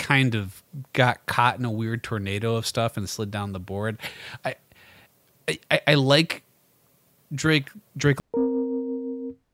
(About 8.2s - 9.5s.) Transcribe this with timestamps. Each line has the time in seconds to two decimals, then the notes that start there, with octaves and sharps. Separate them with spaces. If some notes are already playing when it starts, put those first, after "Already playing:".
8.34 C4 A#4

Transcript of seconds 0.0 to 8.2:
kind of got caught in a weird tornado of stuff and slid down the board. I I, I, like Drake Drake